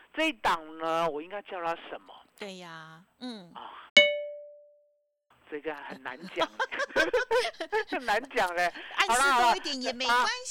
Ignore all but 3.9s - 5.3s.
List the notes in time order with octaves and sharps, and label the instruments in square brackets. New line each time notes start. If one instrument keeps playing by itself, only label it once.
[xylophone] D5 C#7 F#7